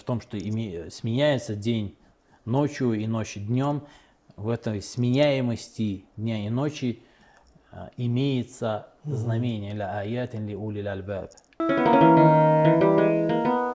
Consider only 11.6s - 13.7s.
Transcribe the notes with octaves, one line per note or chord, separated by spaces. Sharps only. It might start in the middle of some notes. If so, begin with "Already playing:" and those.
Already playing: E4
C#4
B3
A#3
C#4
E3
D#3
E3
G3
G#3
A#3
B3